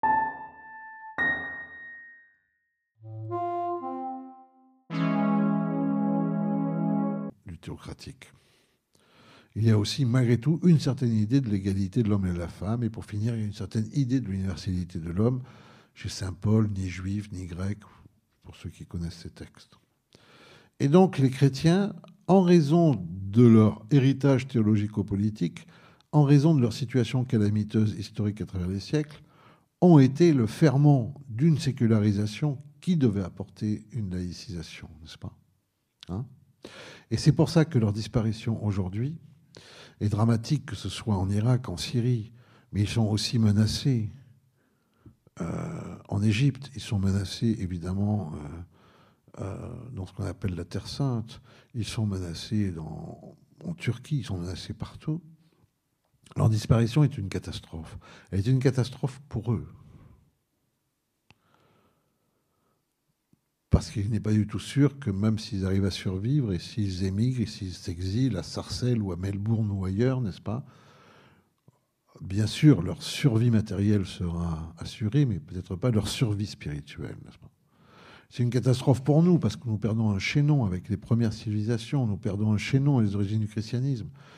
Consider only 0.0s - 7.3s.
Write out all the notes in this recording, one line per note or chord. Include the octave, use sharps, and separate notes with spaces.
A5
A#6
A2
F4
C4
E3 G#3 C#4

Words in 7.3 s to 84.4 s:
du théocratique. Il y a aussi, malgré tout, une certaine idée de l'égalité de l'homme et de la femme, et pour finir, il y a une certaine idée de l'universalité de l'homme chez Saint Paul, ni juif, ni grec, pour ceux qui connaissent ces textes. Et donc les chrétiens, en raison de leur héritage théologico-politique, en raison de leur situation calamiteuse historique à travers les siècles, ont été le ferment d'une sécularisation qui devait apporter une laïcisation, n'est-ce pas? Hein? Et c'est pour ça que leur disparition aujourd'hui est dramatique, que ce soit en Irak, en Syrie, mais ils sont aussi menacés en Égypte, ils sont menacés évidemment euh, euh, dans ce qu'on appelle la Terre Sainte, ils sont menacés en Turquie, ils sont menacés partout. Leur disparition est une catastrophe. Elle est une catastrophe pour eux. Parce qu'il n'est pas du tout sûr que même s'ils arrivent à survivre et s'ils émigrent et s'ils s'exilent à Sarcelles ou à Melbourne ou ailleurs, n'est-ce pas Bien sûr, leur survie matérielle sera assurée, mais peut-être pas leur survie spirituelle, C'est une catastrophe pour nous parce que nous perdons un chaînon avec les premières civilisations, nous perdons un chaînon avec les origines du christianisme,